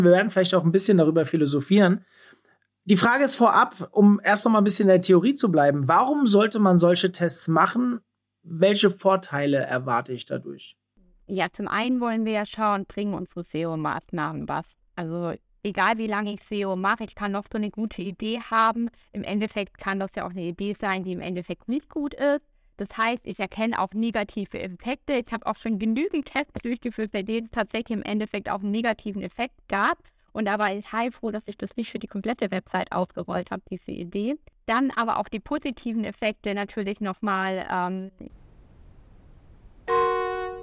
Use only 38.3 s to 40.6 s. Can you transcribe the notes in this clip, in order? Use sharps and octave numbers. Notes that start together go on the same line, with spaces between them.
F#4 A#4 C6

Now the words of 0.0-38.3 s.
wir werden vielleicht auch ein bisschen darüber philosophieren. Die Frage ist vorab, um erst noch mal ein bisschen in der Theorie zu bleiben, warum sollte man solche Tests machen? Welche Vorteile erwarte ich dadurch? Ja, zum einen wollen wir ja schauen, bringen unsere SEO-Maßnahmen was. Also egal wie lange ich SEO mache, ich kann noch so eine gute Idee haben. Im Endeffekt kann das ja auch eine Idee sein, die im Endeffekt nicht gut ist. Das heißt, ich erkenne auch negative Effekte. Ich habe auch schon genügend Tests durchgeführt, bei denen es tatsächlich im Endeffekt auch einen negativen Effekt gab. Und da war ich heilfroh, dass ich das nicht für die komplette Website ausgerollt habe, diese Idee. Dann aber auch die positiven Effekte natürlich nochmal ähm,